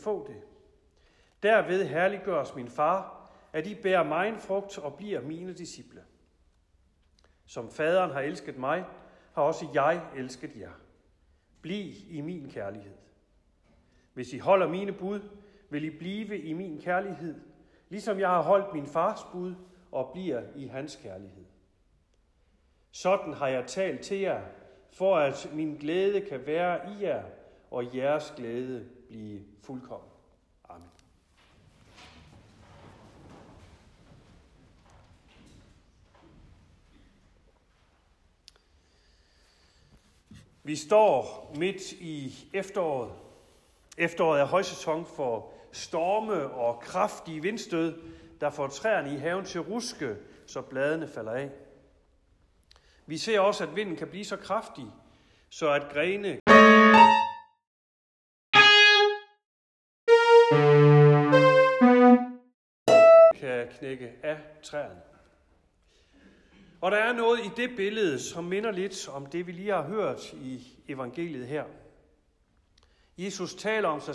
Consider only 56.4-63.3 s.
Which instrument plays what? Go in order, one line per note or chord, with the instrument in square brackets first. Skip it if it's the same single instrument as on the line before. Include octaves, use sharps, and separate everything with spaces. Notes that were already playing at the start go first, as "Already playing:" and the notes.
[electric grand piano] G#3 A3 C#5 D#5
A5 A#5
[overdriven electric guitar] G#4
[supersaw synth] A#4
D3
C5
B3
[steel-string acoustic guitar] E5